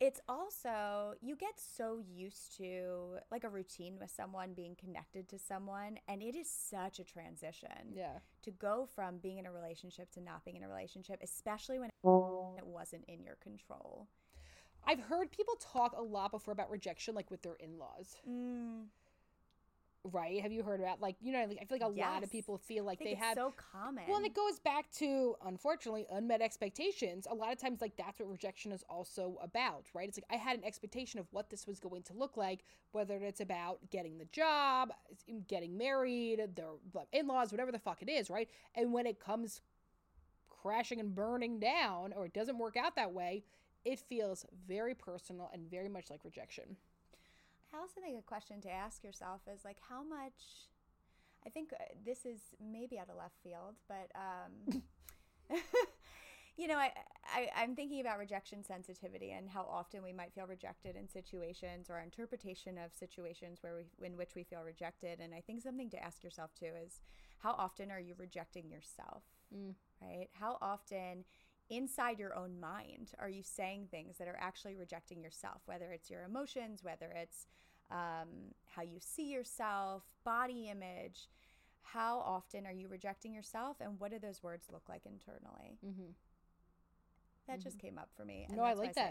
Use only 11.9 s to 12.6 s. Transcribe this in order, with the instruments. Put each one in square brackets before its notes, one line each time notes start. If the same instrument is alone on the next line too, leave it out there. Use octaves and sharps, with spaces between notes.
[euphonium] F#3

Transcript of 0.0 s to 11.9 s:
It's also, you get so used to like a routine with someone, being connected to someone, and it is such a transition. Yeah. To go from being in a relationship to not being in a relationship, especially when